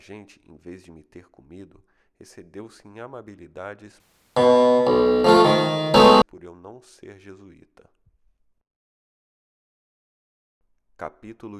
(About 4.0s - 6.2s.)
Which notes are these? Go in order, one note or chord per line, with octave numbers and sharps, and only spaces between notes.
B2
B1
F3 A3 F4
D#3
F#3 G#3 A3 B3 D#4 E4